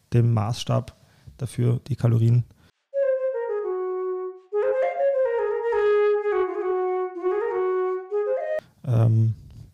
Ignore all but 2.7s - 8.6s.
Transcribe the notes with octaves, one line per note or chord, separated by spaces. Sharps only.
C#5
C5
C5
A#4
G#4
F#4
G#4
C5
C5
F5
C#5
C5
A#4
G#4
A#4
A#4
G#4
G#4
F#4
F4
G#4
F#4
F4
F#4
G#4
A#4
F#4
G#4
C5
F5
D#5